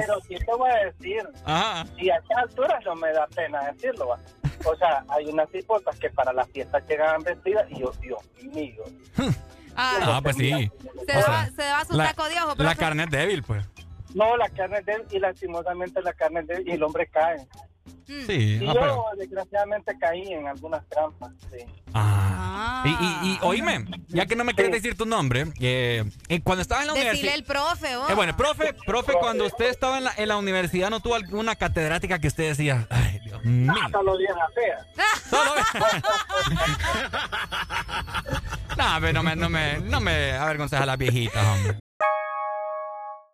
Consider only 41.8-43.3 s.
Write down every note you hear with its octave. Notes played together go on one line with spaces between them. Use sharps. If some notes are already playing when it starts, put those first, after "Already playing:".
D#5 G#5 C#6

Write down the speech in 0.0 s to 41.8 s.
Pero sí te voy a decir, Ajá. y a estas alturas no me da pena decirlo. va. O sea, hay unas hipotas que para las fiestas llegaban vestidas y yo, Dios mío. Ah, pues sí. Se, O sea, va, se va su la, taco de ojo, la carne es débil, pues. No, la carne es débil y lastimosamente la carne es débil y el hombre cae. Sí, Y ah, yo pero- desgraciadamente caí en algunas trampas, sí. Ah. Y, y, y oíme, ya que no me quieres decir tu nombre, eh, eh, cuando estabas en la Decirle universidad. el profe, vos. Eh, bueno, profe, profe, cuando usted estaba en la, en la universidad, ¿no tuvo alguna catedrática que usted decía, ay, Dios mío? Solo vieja fea. No, pero no me, no me, no me avergonces a las viejitas, hombre.